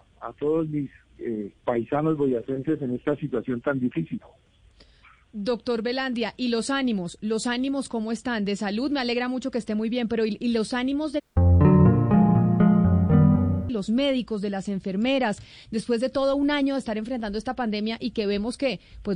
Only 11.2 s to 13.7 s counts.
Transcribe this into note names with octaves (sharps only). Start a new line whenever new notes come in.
F2
D3 F#3
A#2
F3 G#3
A#2
F3 G#3
F#2
D#3 G3 B3
F#2